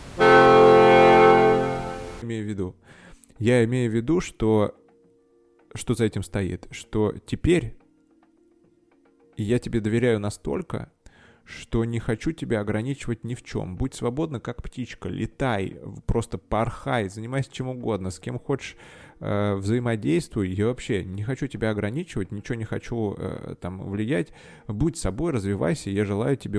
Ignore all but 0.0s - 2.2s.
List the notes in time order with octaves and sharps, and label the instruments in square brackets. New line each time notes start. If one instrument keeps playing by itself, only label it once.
[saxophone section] C3 F3 A3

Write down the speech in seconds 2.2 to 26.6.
имею в виду? Я имею в виду, что что за этим стоит, что теперь я тебе доверяю настолько, что не хочу тебя ограничивать ни в чем. Будь свободна, как птичка, летай, просто порхай, занимайся чем угодно, с кем хочешь э, взаимодействуй. Я вообще не хочу тебя ограничивать, ничего не хочу э, там влиять. Будь собой, развивайся, я желаю тебе